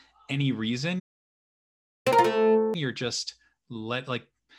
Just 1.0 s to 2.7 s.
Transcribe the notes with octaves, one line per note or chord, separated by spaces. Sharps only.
C4
A#4
F4
A3